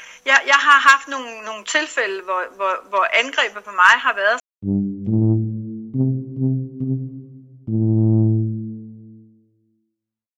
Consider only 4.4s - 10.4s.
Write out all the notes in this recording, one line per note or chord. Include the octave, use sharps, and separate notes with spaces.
G2
A2
C3
C3
C3
A2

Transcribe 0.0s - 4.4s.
Jeg, jeg har haft nogle, nogle tilfælde, hvor, hvor, hvor angrebet på mig har været